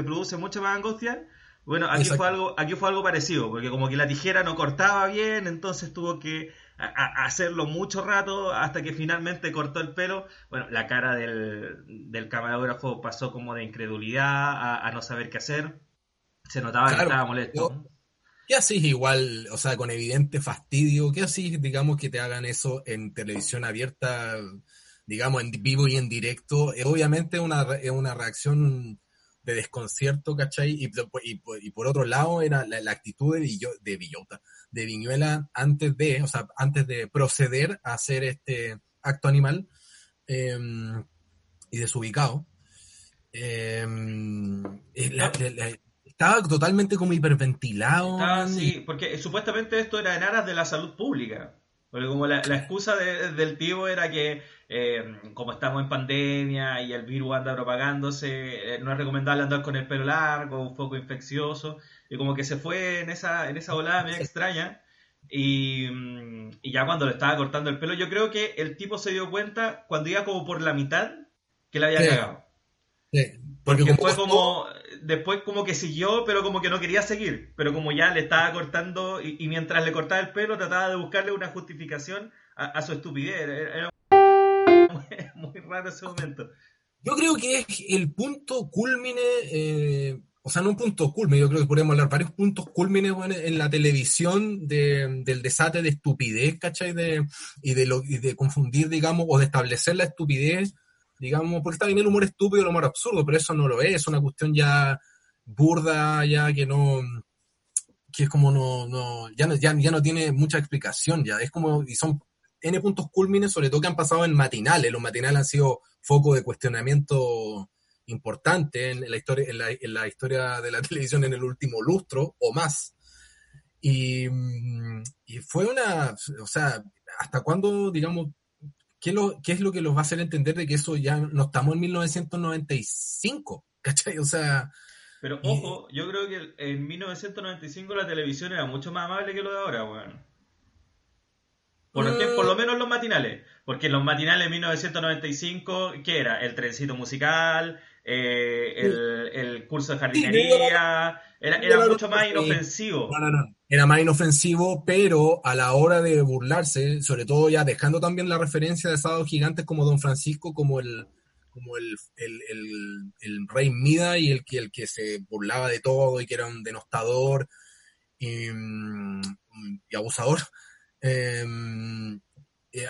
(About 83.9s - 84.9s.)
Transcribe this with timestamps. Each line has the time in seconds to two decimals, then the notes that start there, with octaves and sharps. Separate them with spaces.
84.12 G4
84.67 F4